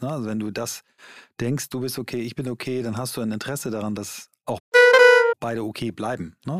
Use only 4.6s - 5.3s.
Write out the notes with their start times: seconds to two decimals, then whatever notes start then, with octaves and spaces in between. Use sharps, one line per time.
4.74 A#4 B4
4.93 C5
4.99 B4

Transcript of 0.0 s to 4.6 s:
Ne? Also wenn du das denkst, du bist okay, ich bin okay, dann hast du ein Interesse daran, dass auch